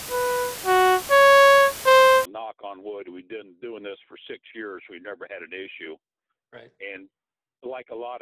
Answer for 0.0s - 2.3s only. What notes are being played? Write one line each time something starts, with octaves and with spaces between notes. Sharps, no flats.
B4
F#4
C#5
C5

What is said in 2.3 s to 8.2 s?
knock on wood, we've been doing this for six years. We never had an issue. Right. And like a lot